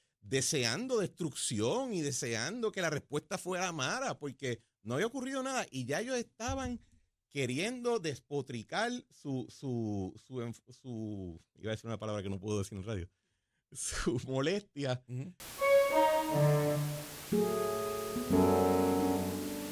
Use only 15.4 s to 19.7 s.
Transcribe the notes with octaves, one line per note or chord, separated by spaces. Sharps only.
C#5
D#4
D3
F#3 A3 G#4
B3
F#2 G3 C#4 A4
D4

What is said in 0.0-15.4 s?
deseando destrucción y deseando que la respuesta fuera mala, porque no había ocurrido nada y ya ellos estaban queriendo despotricar su, su, su, iba a decir una palabra que no puedo decir en radio, su molestia